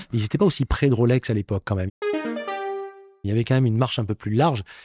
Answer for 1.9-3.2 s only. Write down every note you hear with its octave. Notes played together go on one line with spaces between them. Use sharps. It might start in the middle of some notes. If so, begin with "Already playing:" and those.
G#4
D#4
A#3
D5
G4